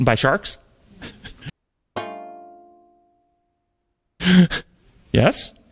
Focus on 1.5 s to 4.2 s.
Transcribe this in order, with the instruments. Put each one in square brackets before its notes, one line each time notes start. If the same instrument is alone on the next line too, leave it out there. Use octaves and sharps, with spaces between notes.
[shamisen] A3 C#4 D#4 [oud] F4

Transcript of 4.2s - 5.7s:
yes.